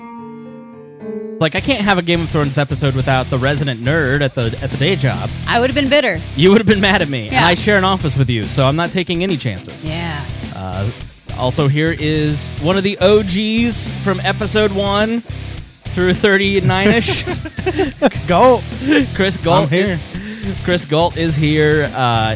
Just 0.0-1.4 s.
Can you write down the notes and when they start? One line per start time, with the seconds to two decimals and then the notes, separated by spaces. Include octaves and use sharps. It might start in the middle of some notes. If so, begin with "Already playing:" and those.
Already playing: A#3
0.18 D3
0.45 C4
0.73 D3
1.00 G#3 A3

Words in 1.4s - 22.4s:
like, I can't have a Game of Thrones episode without the resident nerd at the at the day job. I would have been bitter. You would have been mad at me. And Yeah. I share an office with you, so I'm not taking any chances. Yeah. Uh, also, here is one of the OGs from episode one through 39 ish. Go. Chris Galt. I'm here. Chris Galt is here. Uh,